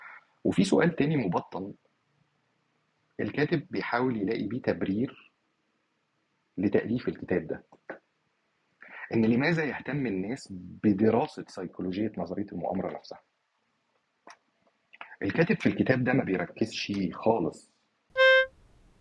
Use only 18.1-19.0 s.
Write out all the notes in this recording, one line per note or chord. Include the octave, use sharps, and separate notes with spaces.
C5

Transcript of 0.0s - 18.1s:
وفي سؤال تاني مبطن الكاتب بيحاول يلاقي بيه تبرير لتأليف الكتاب ده. إن لماذا يهتم الناس بدراسة سيكولوجية نظرية المؤامرة نفسها؟ الكاتب في الكتاب ده ما بيركزش خالص